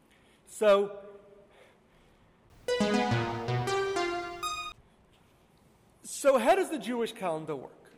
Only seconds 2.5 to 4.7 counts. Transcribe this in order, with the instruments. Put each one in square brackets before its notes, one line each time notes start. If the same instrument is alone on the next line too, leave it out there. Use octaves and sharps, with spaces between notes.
[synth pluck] B4
G#3
B3
A#2
B2
G4
F4
D#6